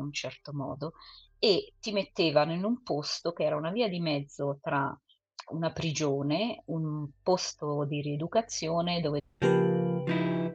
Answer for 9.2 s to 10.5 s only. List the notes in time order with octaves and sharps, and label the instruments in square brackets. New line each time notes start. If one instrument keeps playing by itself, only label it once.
[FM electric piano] C#3 G4 B4 [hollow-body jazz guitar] F3 A#3
[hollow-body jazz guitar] F3 D#4 E4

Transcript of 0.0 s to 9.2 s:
un certo modo e ti mettevano in un posto che era una via di mezzo tra una prigione, un posto di rieducazione dove